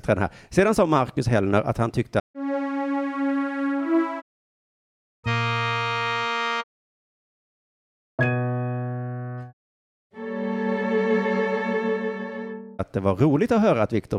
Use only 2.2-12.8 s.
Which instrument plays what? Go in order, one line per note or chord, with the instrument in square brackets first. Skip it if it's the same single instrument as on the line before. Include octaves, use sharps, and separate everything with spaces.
[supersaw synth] C#4
E4
[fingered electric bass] A#2 [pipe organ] A#3 D#5
[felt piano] B2 G#6 D#7
[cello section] G3 A#3 A4 C#5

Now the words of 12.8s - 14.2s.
att det var roligt att höra att Viktor